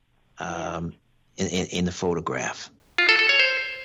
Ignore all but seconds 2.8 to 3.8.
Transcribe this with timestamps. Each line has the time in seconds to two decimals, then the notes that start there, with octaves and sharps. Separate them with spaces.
2.98 F4
3.09 A4
3.19 A4
3.29 C#5
3.39 C5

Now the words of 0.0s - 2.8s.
um, in, in, in, the photograph.